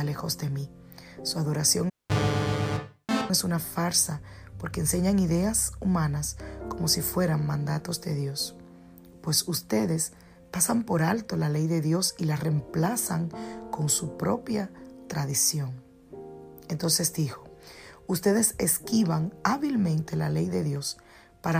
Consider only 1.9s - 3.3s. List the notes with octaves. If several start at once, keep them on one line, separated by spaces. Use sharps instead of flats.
G#2 D3
A3 C4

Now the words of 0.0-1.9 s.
lejos de mí. Su adoración